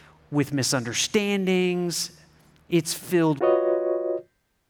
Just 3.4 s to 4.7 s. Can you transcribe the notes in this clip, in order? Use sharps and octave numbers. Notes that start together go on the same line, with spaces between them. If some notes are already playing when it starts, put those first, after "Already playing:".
F4 F#4 B4 C#5 D#5